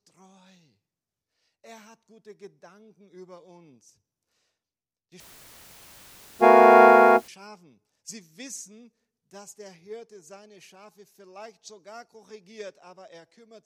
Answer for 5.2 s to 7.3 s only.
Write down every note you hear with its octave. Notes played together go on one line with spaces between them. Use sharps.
A3 B3 F#4 A#4 F5 G#5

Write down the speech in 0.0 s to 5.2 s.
treu. Er hat gute Gedanken über uns. Die